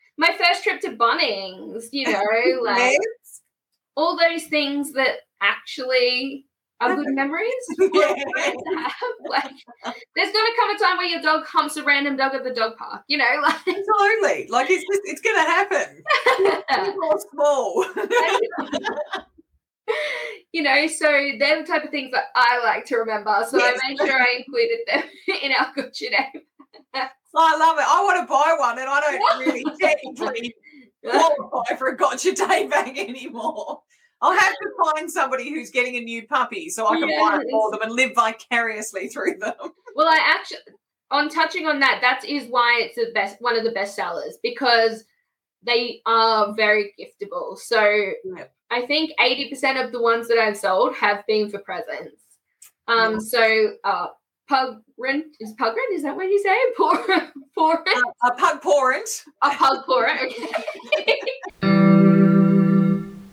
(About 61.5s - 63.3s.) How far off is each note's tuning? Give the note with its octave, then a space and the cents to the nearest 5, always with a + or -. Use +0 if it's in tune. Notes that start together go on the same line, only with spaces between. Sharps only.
E3 +0 G3 -5